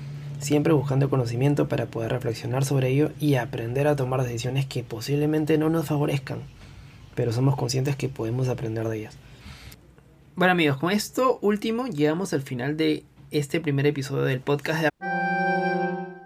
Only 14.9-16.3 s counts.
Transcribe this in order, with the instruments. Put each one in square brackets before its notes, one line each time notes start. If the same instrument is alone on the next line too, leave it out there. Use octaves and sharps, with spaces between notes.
[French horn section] F3 F#3 [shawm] G5